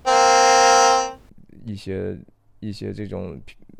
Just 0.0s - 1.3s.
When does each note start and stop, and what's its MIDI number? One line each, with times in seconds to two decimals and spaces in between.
0.07 1.09 58
0.07 1.09 60